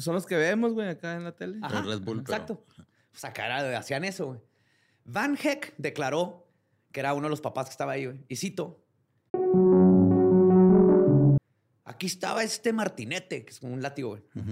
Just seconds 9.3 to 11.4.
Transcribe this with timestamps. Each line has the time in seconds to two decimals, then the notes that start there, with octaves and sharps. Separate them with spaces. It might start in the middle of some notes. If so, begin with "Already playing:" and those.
9.34 F#4
9.54 F#3
9.72 C#4
9.92 G#2
10.11 F#4
10.31 F#3
10.50 F#4
10.69 G#3
10.89 D4
11.07 C#3